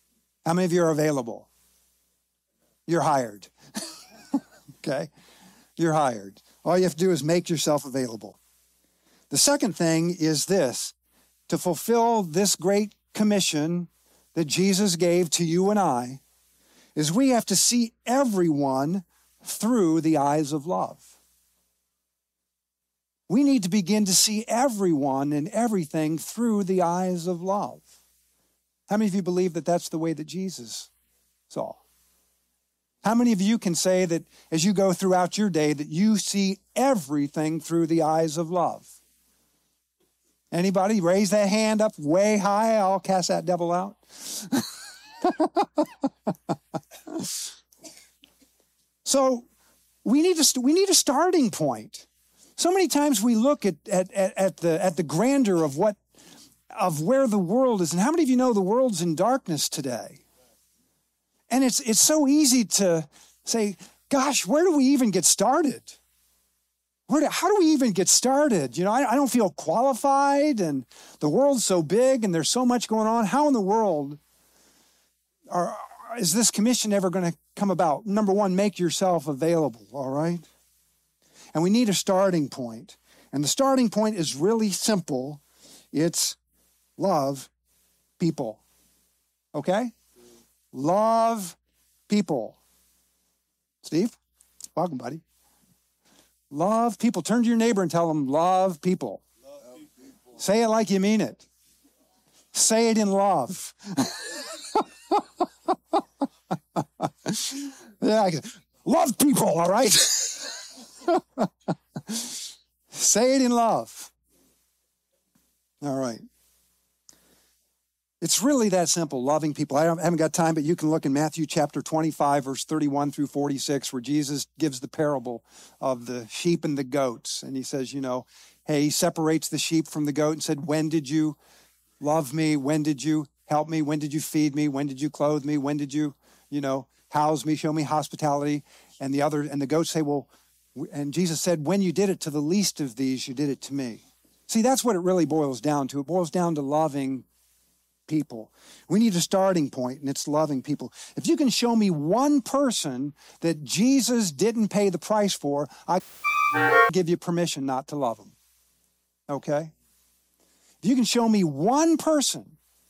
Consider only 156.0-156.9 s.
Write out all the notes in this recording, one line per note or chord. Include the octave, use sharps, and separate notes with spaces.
D6 D#6
B2 D4 A#4 G5
A4 A#4 C5 F5 A#5 C#6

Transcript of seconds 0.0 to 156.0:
How many of you are available? You're hired. okay? You're hired. All you have to do is make yourself available. The second thing is this to fulfill this great commission that Jesus gave to you and I, is we have to see everyone through the eyes of love. We need to begin to see everyone and everything through the eyes of love. How many of you believe that that's the way that Jesus saw? How many of you can say that as you go throughout your day that you see everything through the eyes of love? Anybody raise that hand up way high? I'll cast that devil out. so we need a, we need a starting point. So many times we look at, at, at, at, the, at the grandeur of what of where the world is. And how many of you know the world's in darkness today? And it's, it's so easy to say, gosh, where do we even get started? Do, how do we even get started? You know, I, I don't feel qualified and the world's so big and there's so much going on. How in the world are, is this commission ever going to come about? Number one, make yourself available, all right? And we need a starting point. And the starting point is really simple it's love people. Okay? Love people. Steve, welcome, buddy. Love people. Turn to your neighbor and tell them, love people. People. Say it like you mean it. Say it in love. love people, all right? Say it in love. All right. It's really that simple, loving people. I haven't got time, but you can look in Matthew chapter 25, verse 31 through 46, where Jesus gives the parable of the sheep and the goats. And he says, you know, hey, he separates the sheep from the goat and said, When did you love me? When did you help me? When did you feed me? When did you clothe me? When did you, you know, house me, show me hospitality? And the other, and the goats say, Well, and Jesus said, When you did it to the least of these, you did it to me. See, that's what it really boils down to. It boils down to loving people. We need a starting point, and it's loving people. If you can show me one person that Jesus didn't pay the price for, I'll